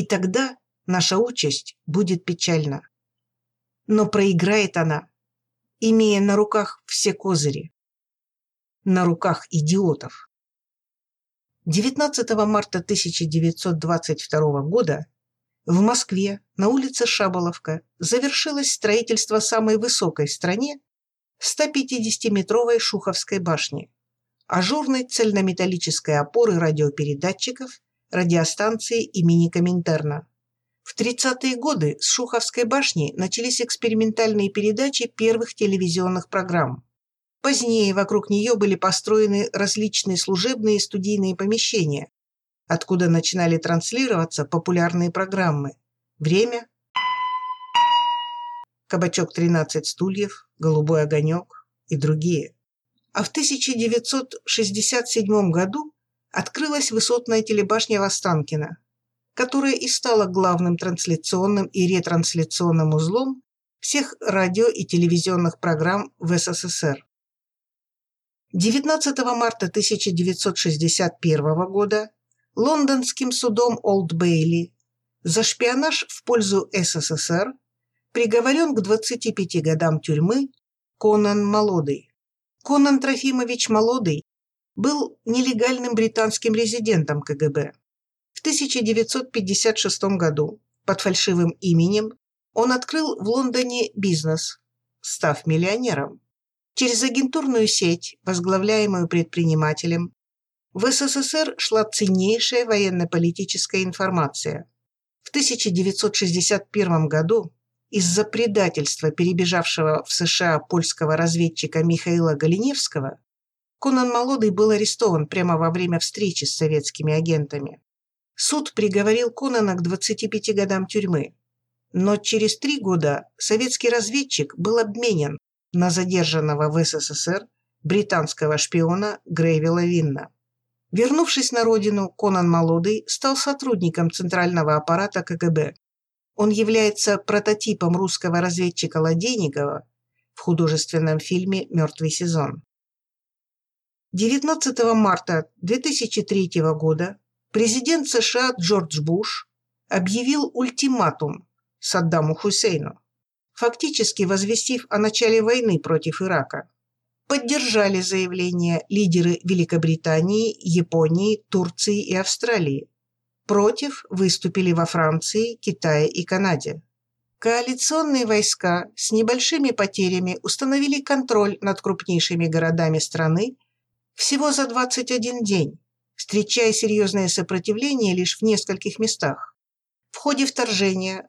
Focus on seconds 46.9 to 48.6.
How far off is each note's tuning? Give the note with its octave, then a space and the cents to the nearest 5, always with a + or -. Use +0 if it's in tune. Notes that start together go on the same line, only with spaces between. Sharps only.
B5 +30
B5 -45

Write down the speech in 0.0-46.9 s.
тогда наша участь будет печальна. Но проиграет она, имея на руках все козыри. На руках идиотов. 19 марта 1922 года в Москве на улице Шаболовка завершилось строительство самой высокой в стране 150-метровой Шуховской башни, ажурной цельнометаллической опоры радиопередатчиков радиостанции имени Коминтерна. В 30-е годы с Шуховской башни начались экспериментальные передачи первых телевизионных программ– Позднее вокруг нее были построены различные служебные и студийные помещения, откуда начинали транслироваться популярные программы «Время»,